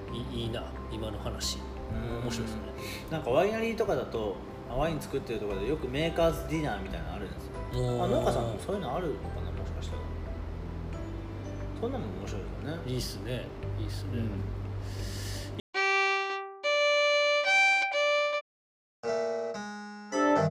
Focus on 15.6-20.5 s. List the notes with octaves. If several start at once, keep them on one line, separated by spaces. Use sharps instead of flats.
G4
D5
G5
D5
A#2 A3
G#3
C3 D4 A4 B5
G2 D#3 E3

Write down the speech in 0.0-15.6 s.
いいな今の話。うん。面白いですね。なんかワイナリーとかだとあワイン作ってるところでよくメーカーズディナーみたいなのあるんですよあ農家さんもそういうのあるのかなもしかしたら。そんなのも面白いですよね。いいっすね。いいっすね、うん。